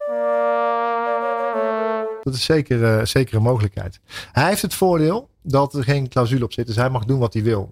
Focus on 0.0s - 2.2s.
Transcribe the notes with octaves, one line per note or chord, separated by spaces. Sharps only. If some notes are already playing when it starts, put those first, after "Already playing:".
Already playing: D5
A#3
D5
C#5
C#5
A3 C#5
A#4
A4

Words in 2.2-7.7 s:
Dat is zeker, zeker een mogelijkheid. Hij heeft het voordeel dat er geen clausule op zit. Dus hij mag doen wat hij wil.